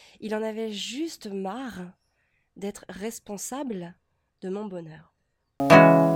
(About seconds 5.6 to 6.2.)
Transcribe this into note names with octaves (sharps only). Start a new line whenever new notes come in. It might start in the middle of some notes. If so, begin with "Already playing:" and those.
Already playing: C#3
E3 G#3 C#4 F#4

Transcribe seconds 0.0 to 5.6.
Il en avait juste marre d'être responsable de mon bonheur.